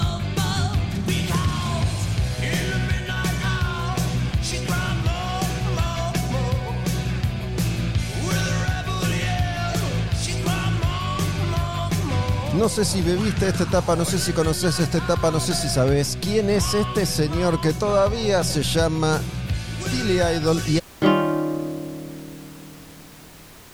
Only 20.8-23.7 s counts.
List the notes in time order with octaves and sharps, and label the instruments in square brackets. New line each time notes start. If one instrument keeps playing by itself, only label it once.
[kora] D#3 G3 C#4 F4